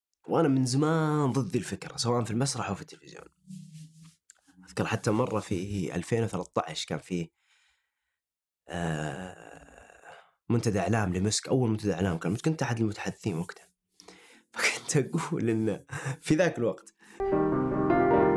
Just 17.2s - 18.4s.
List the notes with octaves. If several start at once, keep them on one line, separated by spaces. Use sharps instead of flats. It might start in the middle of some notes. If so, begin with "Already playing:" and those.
Already playing: G4
D#3 G3
C3
D#3 G3
C3 F4
G4
D#3 G3 A#4
F4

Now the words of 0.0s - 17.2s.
وأنا من زمان ضد الفكرة سواء في المسرح أو في التلفزيون. أذكر حتى مرة في 2013 كان في آه، منتدى إعلام لمسك أول منتدى إعلام كان كنت أحد المتحدثين وقتها. فكنت أقول انه في ذاك الوقت